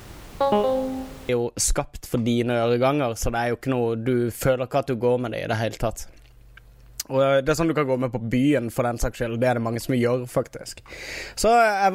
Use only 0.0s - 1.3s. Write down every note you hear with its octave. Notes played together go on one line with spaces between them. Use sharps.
C#4
G#3
C4